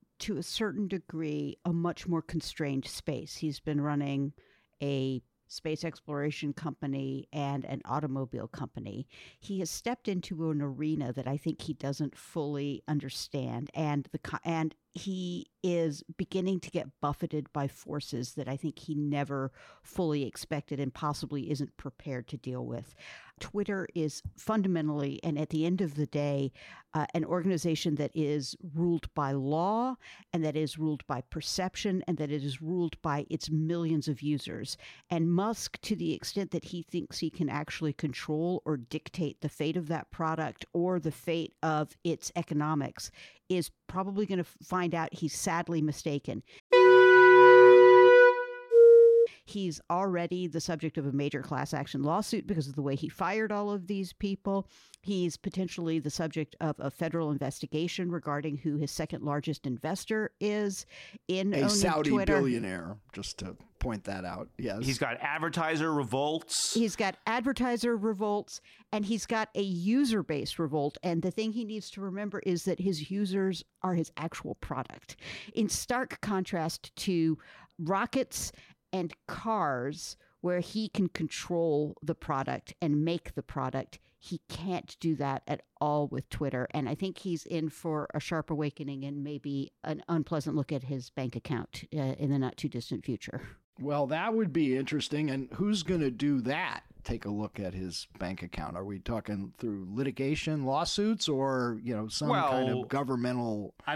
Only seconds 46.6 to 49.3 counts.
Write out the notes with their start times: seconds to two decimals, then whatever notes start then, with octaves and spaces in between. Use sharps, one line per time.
46.73 F#4 B4
48.72 A#4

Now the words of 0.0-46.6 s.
to a certain degree, a much more constrained space. He's been running a space exploration company and an automobile company. He has stepped into an arena that I think he doesn't fully understand, and the and he is beginning to get buffeted by forces that I think he never fully expected and possibly isn't prepared to deal with. Twitter is fundamentally, and at the end of the day, uh, an organization that is ruled by law and that is ruled by perception and that it is ruled by its millions of users. And Musk, to the extent that he thinks he can actually control or dictate the fate of that product or the fate of its economics, is probably going to find out he's sadly mistaken.